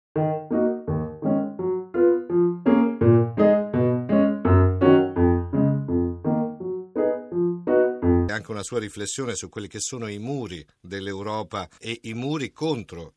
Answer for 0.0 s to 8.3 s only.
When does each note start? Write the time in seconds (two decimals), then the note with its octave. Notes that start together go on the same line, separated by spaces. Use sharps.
0.16 D#3
0.50 A#3 D#4 F#4
0.87 D#2
1.22 D#3 G#3 C#4
1.59 F#3
1.94 B3 F4
2.29 F3
2.66 A#3 C#4 G#4
3.01 A#2
3.37 G#3 D#4 G#4 D#5
3.74 B2
4.09 G#3 C#4
4.45 F#2
4.81 D#3 F#3 C#4 F#4
5.16 F2
5.53 C#3 G#3
5.88 F2
6.24 D#3 A#3
6.60 F#3
6.96 B3 D#4 G#4
7.32 F3
7.67 B3 D#4 F#4
8.02 F2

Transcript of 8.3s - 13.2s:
anche una sua riflessione su quelli che sono i muri dell'Europa e i muri contro